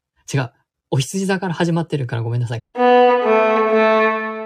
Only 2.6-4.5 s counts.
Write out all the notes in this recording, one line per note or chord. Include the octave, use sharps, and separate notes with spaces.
B3
A3
A3